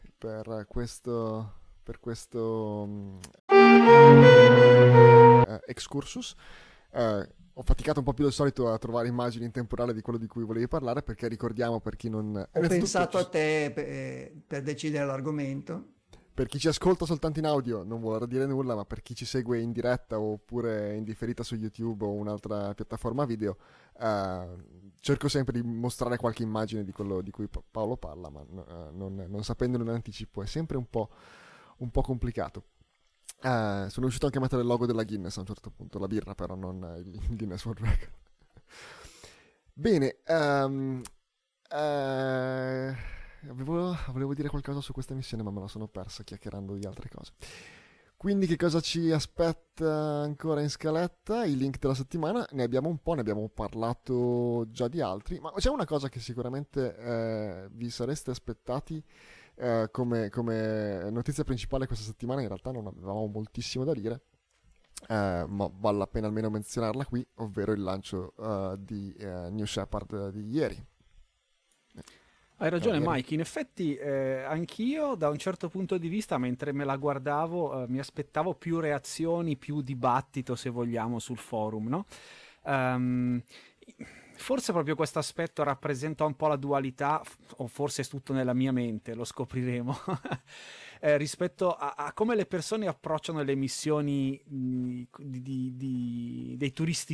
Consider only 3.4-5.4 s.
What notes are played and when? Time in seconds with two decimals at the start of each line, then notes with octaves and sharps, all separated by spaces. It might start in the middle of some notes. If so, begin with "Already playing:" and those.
3.51 A#3 G4
3.86 C#3 A#4
4.22 B2 B4
4.57 B4
4.93 A#4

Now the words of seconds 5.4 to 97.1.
excursus. Uh, ho faticato un po' più del solito a trovare immagini in temporale di quello di cui volevi parlare perché ricordiamo per chi non... Ho pensato a te per, per decidere l'argomento per chi ci ascolta soltanto in audio non vuole dire nulla, ma per chi ci segue in diretta oppure in differita su YouTube o un'altra piattaforma video, eh, cerco sempre di mostrare qualche immagine di quello di cui Paolo parla, ma eh, non, non, sapendolo in anticipo è sempre un po', un po complicato. Eh, sono riuscito anche a mettere il logo della Guinness a un certo punto, la birra però, non il Guinness World Record. Bene, um, Avevo, volevo dire qualcosa su questa missione, ma me la sono persa chiacchierando di altre cose. Quindi che cosa ci aspetta ancora in scaletta? I link della settimana ne abbiamo un po', ne abbiamo parlato già di altri, ma c'è una cosa che sicuramente eh, vi sareste aspettati eh, come, come, notizia principale questa settimana, in realtà non avevamo moltissimo da dire, eh, ma vale la pena almeno menzionarla qui, ovvero il lancio eh, di eh, New Shepard di ieri. Hai ragione Mike, in effetti eh, anch'io da un certo punto di vista mentre me la guardavo eh, mi aspettavo più reazioni, più dibattito se vogliamo sul forum, no? Um, forse proprio questo aspetto rappresenta un po' la dualità, o forse è tutto nella mia mente, lo scopriremo. eh, rispetto a, a, come le persone approcciano le missioni di, di, di, dei turisti